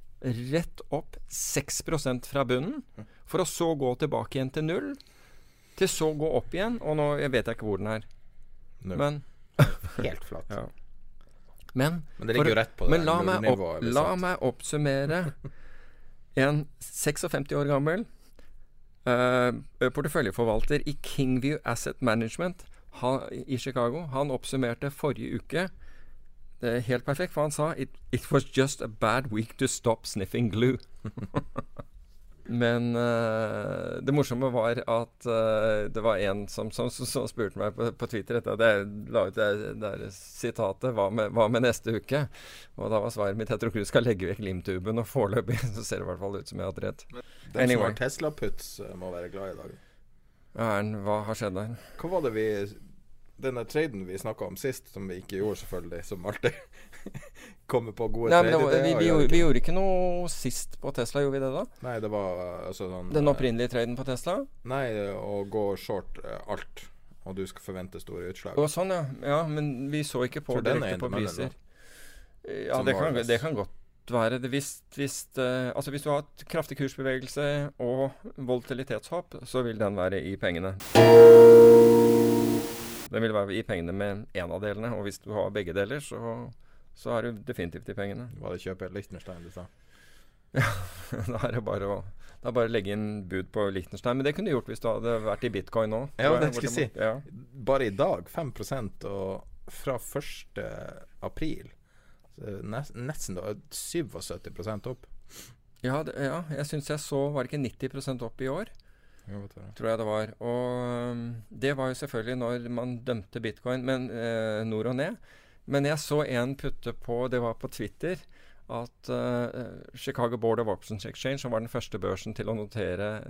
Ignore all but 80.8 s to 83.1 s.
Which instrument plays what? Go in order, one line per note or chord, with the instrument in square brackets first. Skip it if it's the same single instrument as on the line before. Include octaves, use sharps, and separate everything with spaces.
[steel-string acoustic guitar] A#2 D3 D#3 E4 A#4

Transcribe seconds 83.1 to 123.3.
Den vil være i pengene med én av delene. Og hvis du har begge deler, så, så er du definitivt i pengene. Var det kjøpe Lichtenstein du sa? da er det bare å da er det bare å legge inn bud på Lichtenstein. Men det kunne du gjort hvis du hadde vært i bitcoin nå. Ja, jeg, det skal skulle jeg si. Ja. Bare i dag 5% og fra 1. april nesten da 77 opp. Ja, det, ja, jeg syns jeg så Var det ikke 90% opp i år? Jo, det. tror jeg det var. Og um, det var jo selvfølgelig når man dømte bitcoin men, eh, nord og ned. Men jeg så en putte på, det var på Twitter, at eh, Chicago Board of Options Exchange, som var den første børsen til å notere,